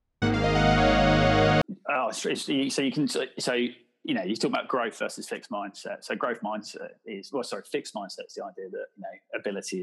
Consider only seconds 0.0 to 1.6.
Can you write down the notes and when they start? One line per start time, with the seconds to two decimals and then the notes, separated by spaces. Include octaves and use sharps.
0.22 G#1 G#2 D#3 A#3 F#5
0.34 F5
0.44 D#5
0.55 F#5
0.66 F5
0.77 C#5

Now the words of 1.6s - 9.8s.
Oh, so you can so you know you talk about growth versus fixed mindset. So growth mindset is well, sorry, fixed mindset is the idea that you know ability